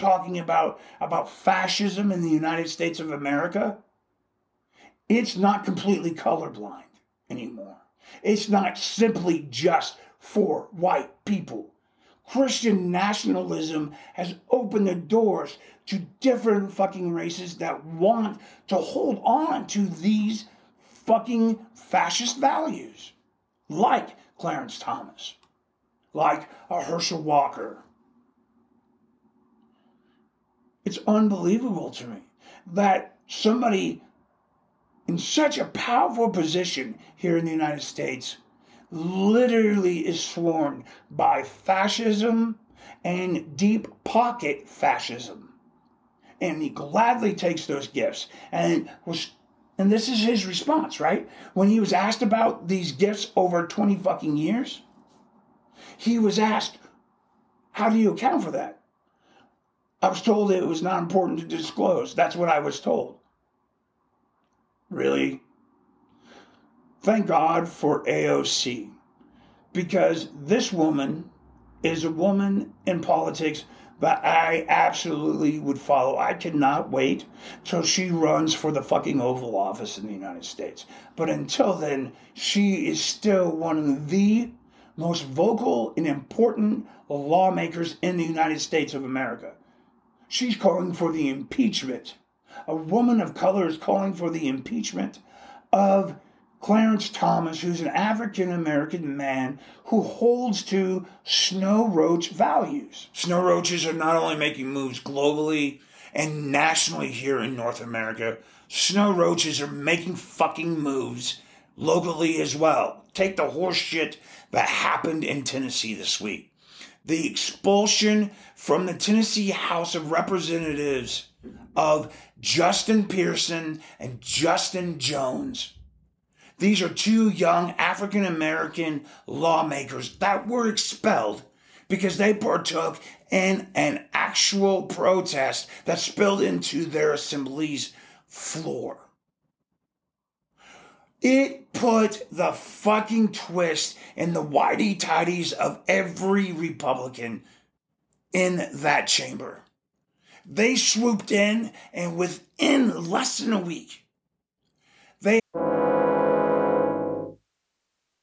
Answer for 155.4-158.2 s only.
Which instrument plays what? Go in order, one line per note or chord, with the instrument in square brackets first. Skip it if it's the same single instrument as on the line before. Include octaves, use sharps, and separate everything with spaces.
[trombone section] G#1 G#2 E3 C#4 B4 C5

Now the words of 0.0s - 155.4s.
talking about about fascism in the United States of America. It's not completely colorblind anymore. It's not simply just for white people. Christian nationalism has opened the doors to different fucking races that want to hold on to these fucking fascist values. Like Clarence Thomas, like a Herschel Walker. It's unbelievable to me that somebody in such a powerful position here in the United States literally is swarmed by fascism and deep pocket fascism. And he gladly takes those gifts and was and this is his response, right? When he was asked about these gifts over 20 fucking years, he was asked, How do you account for that? I was told it was not important to disclose. That's what I was told. Really? Thank God for AOC because this woman is a woman in politics that I absolutely would follow. I cannot wait till she runs for the fucking Oval Office in the United States. But until then, she is still one of the most vocal and important lawmakers in the United States of America. She's calling for the impeachment. A woman of color is calling for the impeachment of Clarence Thomas, who's an African American man who holds to snow roach values. Snow roaches are not only making moves globally and nationally here in North America, snow roaches are making fucking moves locally as well. Take the horse shit that happened in Tennessee this week. The expulsion from the Tennessee House of Representatives of Justin Pearson and Justin Jones. These are two young African American lawmakers that were expelled because they partook in an actual protest that spilled into their assembly's floor. It put the fucking twist in the whitey tidies of every Republican in that chamber. They swooped in and within less than a week, they